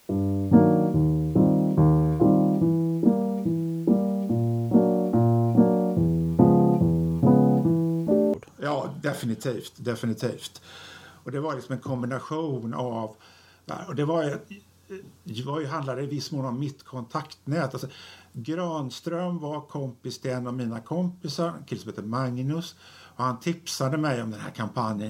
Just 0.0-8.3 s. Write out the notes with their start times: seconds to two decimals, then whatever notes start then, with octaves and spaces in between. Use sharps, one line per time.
0.09 G2
0.51 D#3 F#3 A#3 D4
0.94 D#2
1.35 D#3 G3 C4 F4
1.77 D#2
2.20 D#3 G3 C4 F4
2.61 E3
3.03 G3 A#3
3.45 E3
3.87 G3 A#3
4.29 A#2
4.71 F#3 A#3 D4
5.13 A#2
5.55 F#3 A#3 D4
5.97 E2
6.39 C#3 F3 G#3 B3
6.81 E2
7.23 C#3 F3 G#3 B3
7.65 E3
8.07 A3 D4 G4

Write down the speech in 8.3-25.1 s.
ord. Ja, definitivt. Definitivt. Och det var liksom en kombination av... Och det var Eh, var ju, handlade i viss mån om mitt kontaktnät. Alltså, Granström var kompis till en av mina kompisar, en kille som heter Magnus. Och han tipsade mig om den här kampanjen